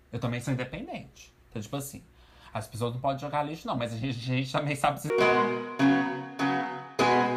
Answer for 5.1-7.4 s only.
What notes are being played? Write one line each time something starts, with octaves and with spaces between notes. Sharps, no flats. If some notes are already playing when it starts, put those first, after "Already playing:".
Already playing: F#4 A#4
B2 G#3 B3
C#3 F#3 B3
C#3 F#3 B3
B2 G#3 B3 G#4 B4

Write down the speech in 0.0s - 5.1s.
Eu também sou independente. Então, tipo assim, as pessoas não podem jogar lixo, não, mas a gente, a gente, também sabe se